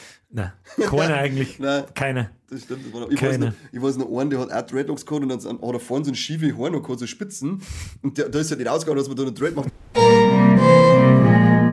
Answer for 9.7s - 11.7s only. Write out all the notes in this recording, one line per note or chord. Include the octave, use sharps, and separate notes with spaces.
A#2 G3 A#3 A#4
C3 G3 A#3
E3 A#3 C5
C3 G3 A#3
A#2 F3 G#3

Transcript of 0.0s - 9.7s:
Nein, keiner eigentlich. Nein. Keiner. Das stimmt. Das war noch, ich, weiß Keine. noch, ich weiß noch einen, der hat auch Dreadlocks gehabt und dann hat er vorne so ein schiefe noch gehabt, so Spitzen. Und der, da ist halt nicht ausgegangen, dass man da einen Dread macht.